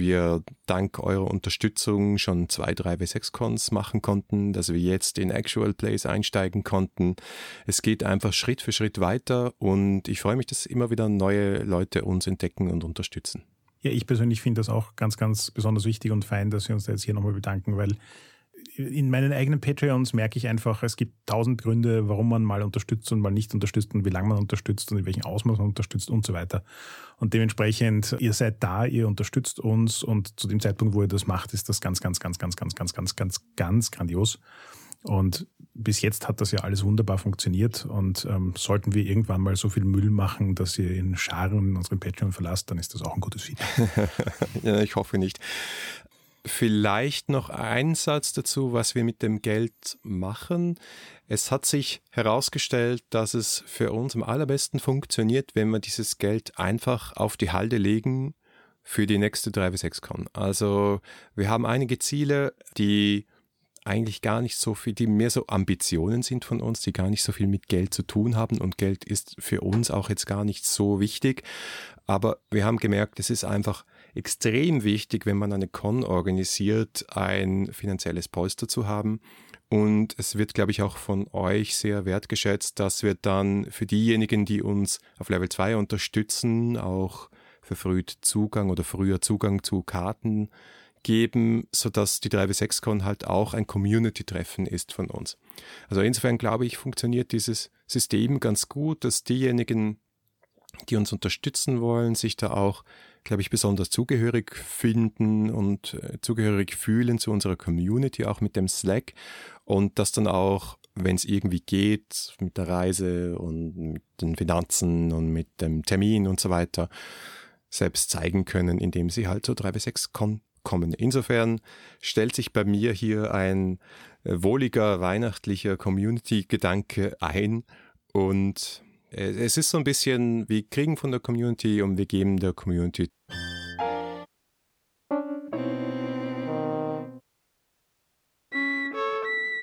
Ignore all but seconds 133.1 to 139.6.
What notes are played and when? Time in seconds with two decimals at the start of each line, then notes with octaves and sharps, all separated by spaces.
133.29 F2 G6 A6
133.79 F3 D4 A#4 F5 G#5
135.11 C#4 D4
135.53 B2 C4 D#4 E4 C#5
136.47 D#3
138.53 C#4 B6
138.94 A4 C#5
139.25 B6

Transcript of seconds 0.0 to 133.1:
wir dank eurer Unterstützung schon zwei, drei W6-Cons machen konnten, dass wir jetzt in Actual Plays einsteigen konnten. Es geht einfach Schritt für Schritt weiter und ich freue mich, dass immer wieder neue Leute uns entdecken und unterstützen. Ja, ich persönlich finde das auch ganz, ganz besonders wichtig und fein, dass wir uns jetzt hier nochmal bedanken, weil in meinen eigenen Patreons merke ich einfach, es gibt tausend Gründe, warum man mal unterstützt und mal nicht unterstützt und wie lange man unterstützt und in welchem Ausmaß man unterstützt und so weiter. Und dementsprechend, ihr seid da, ihr unterstützt uns und zu dem Zeitpunkt, wo ihr das macht, ist das ganz, ganz, ganz, ganz, ganz, ganz, ganz, ganz, ganz grandios. Und bis jetzt hat das ja alles wunderbar funktioniert. Und ähm, sollten wir irgendwann mal so viel Müll machen, dass ihr in Scharen unseren Patreon verlasst, dann ist das auch ein gutes Feedback. ja, ich hoffe nicht. Vielleicht noch ein Satz dazu, was wir mit dem Geld machen. Es hat sich herausgestellt, dass es für uns am allerbesten funktioniert, wenn wir dieses Geld einfach auf die Halde legen für die nächste 3 bis 6 Con. Also wir haben einige Ziele, die eigentlich gar nicht so viel, die mehr so Ambitionen sind von uns, die gar nicht so viel mit Geld zu tun haben und Geld ist für uns auch jetzt gar nicht so wichtig. Aber wir haben gemerkt, es ist einfach extrem wichtig, wenn man eine Con organisiert, ein finanzielles Polster zu haben. Und es wird, glaube ich, auch von euch sehr wertgeschätzt, dass wir dann für diejenigen, die uns auf Level 2 unterstützen, auch verfrüht Zugang oder früher Zugang zu Karten geben, sodass die 3W6Con halt auch ein Community-Treffen ist von uns. Also insofern glaube ich, funktioniert dieses System ganz gut, dass diejenigen, die uns unterstützen wollen, sich da auch, glaube ich, besonders zugehörig finden und äh, zugehörig fühlen zu unserer Community, auch mit dem Slack und das dann auch, wenn es irgendwie geht, mit der Reise und mit den Finanzen und mit dem Termin und so weiter, selbst zeigen können, indem sie halt so 3 bis 6 Con kommen. Insofern stellt sich bei mir hier ein äh, wohliger weihnachtlicher Community-Gedanke ein und es ist so ein bisschen, wir kriegen von der Community und wir geben der Community